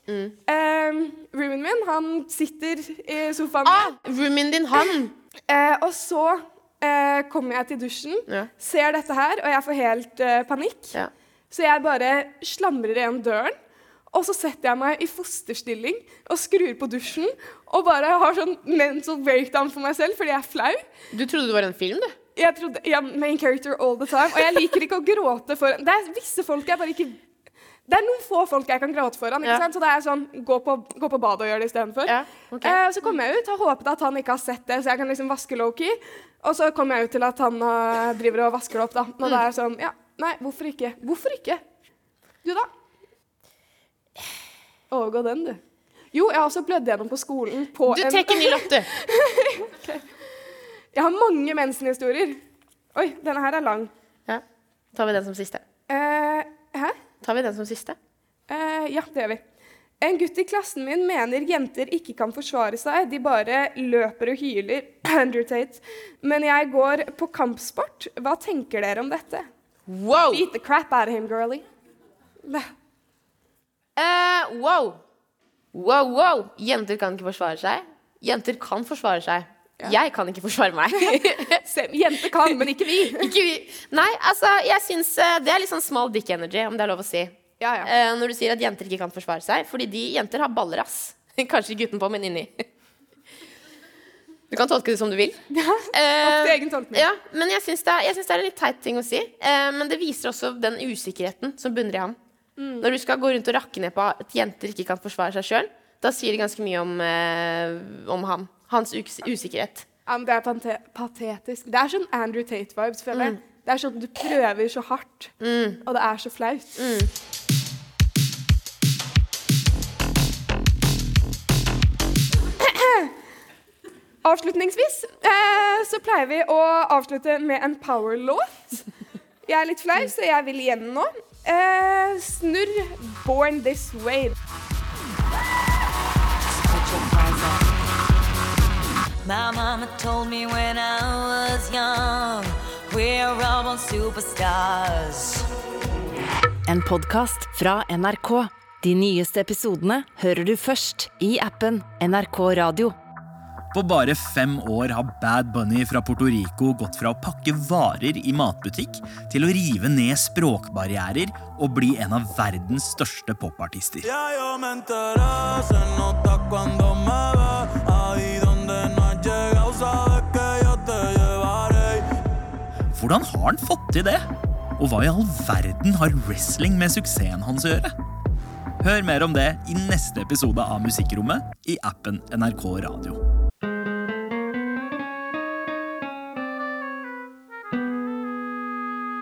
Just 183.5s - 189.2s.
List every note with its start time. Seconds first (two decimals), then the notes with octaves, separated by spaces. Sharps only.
183.63 G#3 C5
183.86 G#3
184.08 A3
184.31 A#3 C#5
184.48 C5
184.54 B3
184.66 C5
184.76 C4
184.82 C#5
184.92 D4
184.99 C#4
185.34 D#4
185.68 D#4
186.02 C#4
186.36 C4 D5
186.59 D5
186.82 C#5
187.04 B4
187.51 A#4
187.64 G#4
187.73 B3 G4
187.90 G#4
188.07 A4
188.24 G#4